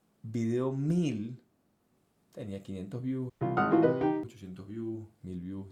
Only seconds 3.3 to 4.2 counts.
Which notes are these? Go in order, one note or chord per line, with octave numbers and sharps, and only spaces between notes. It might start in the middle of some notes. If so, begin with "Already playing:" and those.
C2 F4
G#1 F#5 D#6 F6
A2 E3 F4 F#4
C3 B4 D#5
D#4 G4 G5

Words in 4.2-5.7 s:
800 views, 1000 views,